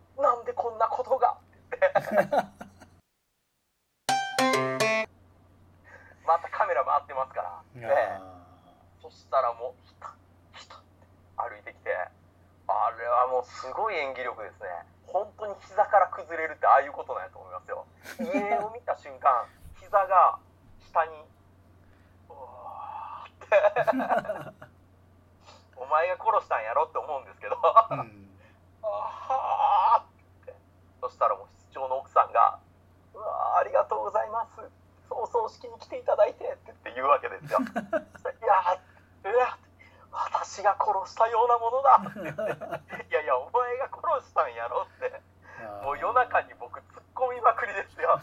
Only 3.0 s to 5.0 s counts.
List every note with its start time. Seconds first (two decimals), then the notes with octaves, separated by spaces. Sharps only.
4.09 G5
4.39 C4
4.53 C3
4.80 A3